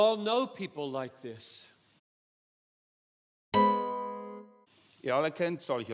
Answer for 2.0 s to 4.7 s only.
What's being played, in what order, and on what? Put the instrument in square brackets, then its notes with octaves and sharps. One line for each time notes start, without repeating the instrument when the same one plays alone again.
[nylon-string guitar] G#3 B3 C5 [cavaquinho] B5